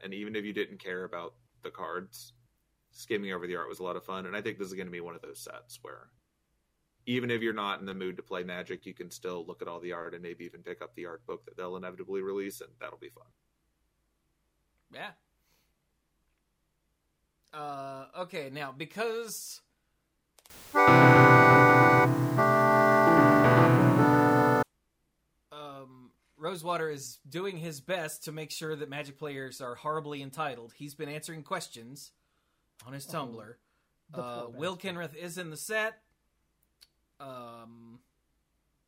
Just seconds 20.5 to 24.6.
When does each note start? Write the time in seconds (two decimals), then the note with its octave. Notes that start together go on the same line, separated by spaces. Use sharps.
20.75 D4 G4 B4 F#5
20.87 C3 E3
21.01 B2 D3
21.15 C3
21.36 C3
21.50 C3
21.56 B2 D3
21.68 C3 E3
21.82 C3 E3
21.96 C3
22.37 A3 D4 G4
23.07 E3
23.17 B2 D3
23.31 B2
23.44 B2 D3
23.57 C3 E3
23.78 D3 F#3
23.98 B2 D3 B3 D4 A4
24.12 B2
24.25 C3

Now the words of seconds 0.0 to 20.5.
And even if you didn't care about the cards, skimming over the art was a lot of fun. And I think this is going to be one of those sets where, even if you're not in the mood to play Magic, you can still look at all the art and maybe even pick up the art book that they'll inevitably release, and that'll be fun. Yeah. Uh, okay, now because